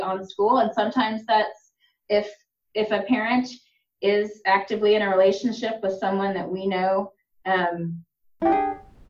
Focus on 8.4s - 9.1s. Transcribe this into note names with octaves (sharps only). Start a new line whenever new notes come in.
D4 E4 G4 G#4